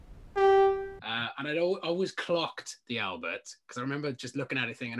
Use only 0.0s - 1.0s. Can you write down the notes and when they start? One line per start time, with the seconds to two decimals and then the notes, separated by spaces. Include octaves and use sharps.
0.36 G4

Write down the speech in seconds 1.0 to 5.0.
Uh, and I'd always clocked the Albert because I remember just looking at it thinking